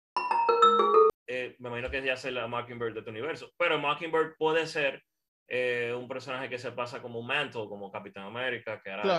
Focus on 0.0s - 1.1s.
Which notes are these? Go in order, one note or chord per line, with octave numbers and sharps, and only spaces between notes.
B5
A#5
A#4
E6
G#4
A4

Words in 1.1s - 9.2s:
eh, me imagino que ya sea la Mockingbird de tu universo, pero Mockingbird puede ser eh, un personaje que se pasa como un mantle, como Capitán América, que ahora Claro.